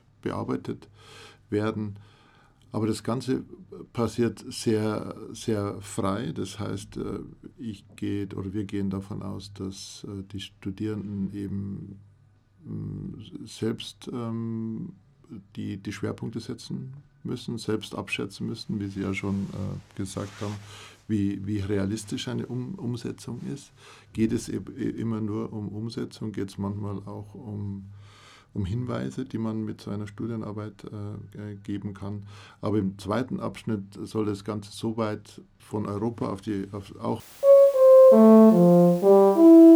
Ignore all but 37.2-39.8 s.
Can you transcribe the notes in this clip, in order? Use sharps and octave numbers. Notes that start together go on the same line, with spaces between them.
C#5
C5
A3
F3
G3
E4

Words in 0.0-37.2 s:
bearbeitet werden aber das Ganze passiert sehr, sehr frei. Das heißt, äh, ich gehe oder wir gehen davon aus, dass äh, die Studierenden eben mm, selbst ähm, die, die Schwerpunkte setzen müssen, selbst abschätzen müssen, wie Sie ja schon äh, gesagt haben, wie, wie realistisch eine um Umsetzung ist. Geht es immer nur um Umsetzung, geht es manchmal auch um um Hinweise, die man mit so einer Studienarbeit äh, geben kann. Aber im zweiten Abschnitt soll das Ganze so weit von Europa auf die, auf, auch